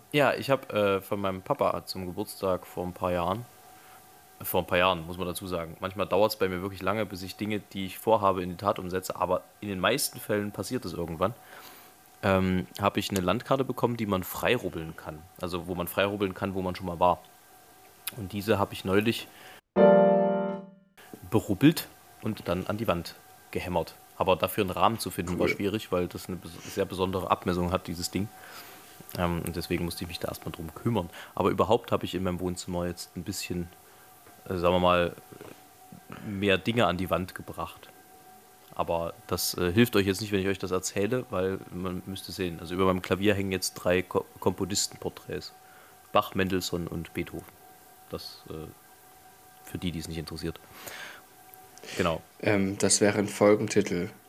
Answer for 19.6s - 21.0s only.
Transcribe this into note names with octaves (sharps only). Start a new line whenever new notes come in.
F3 G3 A#3 A4 A#4 D5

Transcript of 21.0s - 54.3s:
berubbelt und dann an die Wand gehämmert. Aber dafür einen Rahmen zu finden war Cool. schwierig, weil das eine sehr besondere Abmessung hat, dieses Ding. Ähm, und deswegen musste ich mich da erstmal drum kümmern. Aber überhaupt habe ich in meinem Wohnzimmer jetzt ein bisschen äh, sagen wir mal, mehr Dinge an die Wand gebracht. Aber das äh, hilft euch jetzt nicht, wenn ich euch das erzähle, weil man müsste sehen. Also über meinem Klavier hängen jetzt drei Ko Komponistenporträts. Bach, Mendelssohn und Beethoven. Das äh, für die, die es nicht interessiert. Genau. Ähm, das wäre ein Folgentitel.